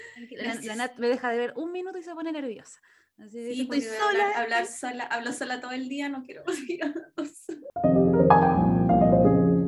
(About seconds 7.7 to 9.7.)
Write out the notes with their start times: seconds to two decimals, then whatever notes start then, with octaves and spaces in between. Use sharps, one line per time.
7.76 F5
7.84 F2 C3 D#3 D#5
7.95 G4
8.07 G#4
8.13 A#4
8.19 F2 C3 D#3 C5
8.30 G#5
8.43 G5
8.54 C2 A#2 F3
8.89 C2 A#2 F3 F5
9.01 D#5
9.12 C5
9.24 F2 C#3 F3 G#4